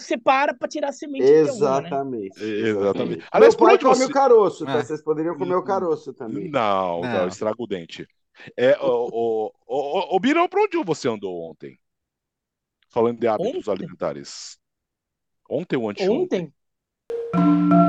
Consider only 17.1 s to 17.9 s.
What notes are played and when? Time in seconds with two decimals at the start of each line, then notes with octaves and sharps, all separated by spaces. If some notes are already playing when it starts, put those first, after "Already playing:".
Already playing: A#4
17.34 F3 D4
17.71 F3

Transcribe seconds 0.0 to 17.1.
você para para tirar a semente de alguma, né? Exatamente. Exatamente. Meu Aliás, por pai come você- o caroço, tá? É. Vocês poderiam comer o caroço também. Não, não, Não. estraga o dente. É, o, o, o, o Birão, pra onde você andou ontem? Falando de hábitos Ontem? alimentares. Ontem ou anteontem? Ontem?